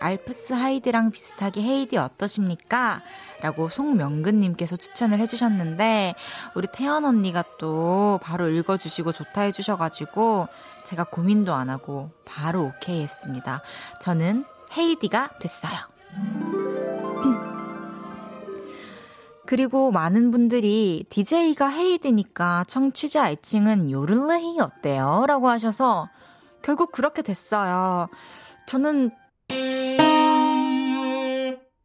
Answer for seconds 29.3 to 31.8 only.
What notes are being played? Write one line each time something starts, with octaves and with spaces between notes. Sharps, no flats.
C4
D#4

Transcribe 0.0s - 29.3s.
알프스 하이드랑 비슷하게 헤이디 어떠십니까? 라고 송명근님께서 추천을 해주셨는데 우리 태연 언니가 또 바로 읽어주시고 좋다 해주셔가지고 제가 고민도 안 하고 바로 오케이 했습니다. 저는 헤이디가 됐어요. 그리고 많은 분들이 DJ가 헤이디니까 청취자 애칭은 요를레이 어때요? 라고 하셔서 결국 그렇게 됐어요. 저는